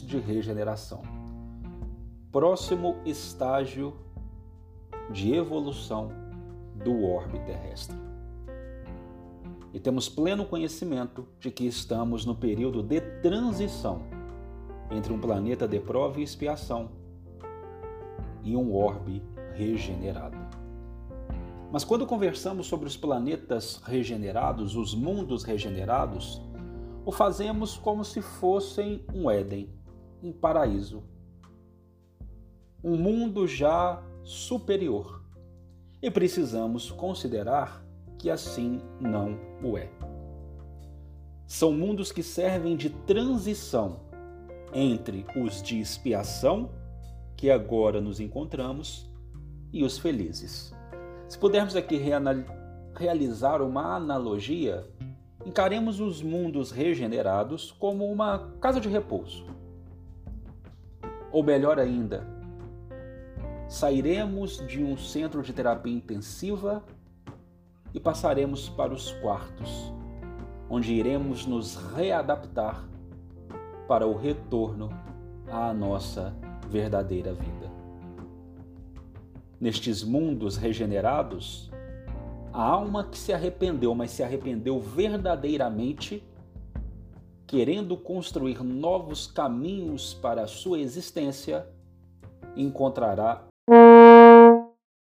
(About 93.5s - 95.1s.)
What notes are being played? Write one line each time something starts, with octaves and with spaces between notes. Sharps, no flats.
A#3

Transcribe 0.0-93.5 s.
de regeneração. Próximo estágio de evolução do orbe terrestre. E temos pleno conhecimento de que estamos no período de transição entre um planeta de prova e expiação e um orbe regenerado. Mas quando conversamos sobre os planetas regenerados, os mundos regenerados, o fazemos como se fossem um Éden, um paraíso, um mundo já superior. E precisamos considerar que assim não o é. São mundos que servem de transição entre os de expiação, que agora nos encontramos, e os felizes. Se pudermos aqui realizar uma analogia, encaremos os mundos regenerados como uma casa de repouso. Ou melhor ainda, sairemos de um centro de terapia intensiva e passaremos para os quartos, onde iremos nos readaptar para o retorno à nossa verdadeira vida. Nestes mundos regenerados, a alma que se arrependeu, mas se arrependeu verdadeiramente, querendo construir novos caminhos para a sua existência, encontrará